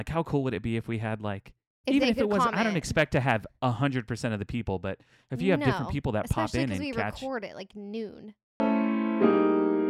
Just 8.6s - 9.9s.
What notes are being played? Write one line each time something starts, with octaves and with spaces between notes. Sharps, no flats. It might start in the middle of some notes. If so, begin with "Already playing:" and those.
Already playing: A3 C#4 E4 A4 C5
G3 A#3 D#4 G#4